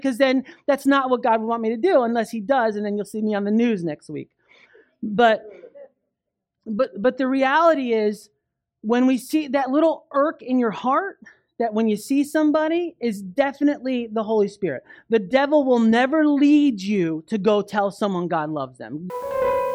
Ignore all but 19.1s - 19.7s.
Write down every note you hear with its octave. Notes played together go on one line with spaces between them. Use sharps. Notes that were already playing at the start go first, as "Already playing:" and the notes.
Already playing: B4
C#5
C5
B4